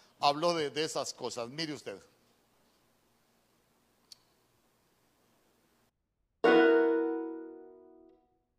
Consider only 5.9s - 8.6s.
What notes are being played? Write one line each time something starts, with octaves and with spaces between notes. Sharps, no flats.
B3 E4 F#4 A#4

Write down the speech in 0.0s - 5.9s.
habló de, de esas cosas. Mire usted.